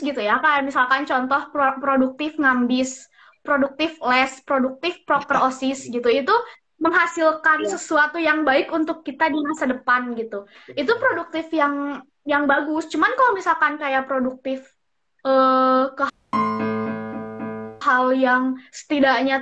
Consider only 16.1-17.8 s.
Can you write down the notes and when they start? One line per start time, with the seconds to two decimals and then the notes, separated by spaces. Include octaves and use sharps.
16.33 A2 C6
16.59 A2
16.86 A2
17.13 A2
17.40 A2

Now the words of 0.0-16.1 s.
gitu ya. Kayak misalkan contoh pro- produktif ngambis, produktif les, produktif proker OSIS gitu. Itu menghasilkan Iya. sesuatu yang baik untuk kita di masa depan gitu. Itu produktif yang yang bagus. Cuman kalau misalkan kayak produktif eh, ke